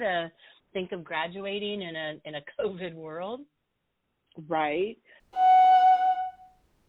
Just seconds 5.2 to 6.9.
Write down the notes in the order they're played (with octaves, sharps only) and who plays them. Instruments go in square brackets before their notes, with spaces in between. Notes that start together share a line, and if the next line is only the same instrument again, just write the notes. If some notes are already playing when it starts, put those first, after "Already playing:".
[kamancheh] F#5